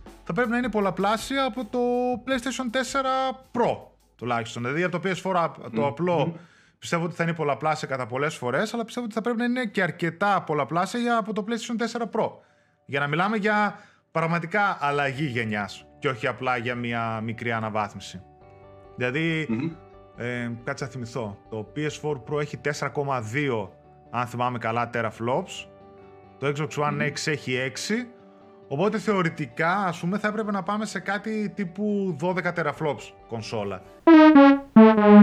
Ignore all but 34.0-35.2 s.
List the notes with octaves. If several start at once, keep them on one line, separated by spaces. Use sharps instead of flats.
E4
D#4
C#4
A3
G#3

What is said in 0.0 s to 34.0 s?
θα πρέπει να είναι πολλαπλάσια από το PlayStation 4 Pro. τουλάχιστον. Δηλαδή για το PS4 το απλό πιστεύω ότι θα είναι πολλαπλάσια κατά πολλές φορές, αλλά πιστεύω ότι θα πρέπει να είναι και αρκετά πολλαπλάσια για από το PlayStation 4 Pro. Για να μιλάμε για πραγματικά αλλαγή γενιάς και όχι απλά για μια μικρή αναβάθμιση. Δηλαδή, ε, κάτσε να θυμηθώ, το PS4 Pro έχει 4,2 αν θυμάμαι καλά teraflops, το Xbox One X έχει 6, οπότε θεωρητικά ας πούμε θα έπρεπε να πάμε σε κάτι τύπου 12 teraflops κονσόλα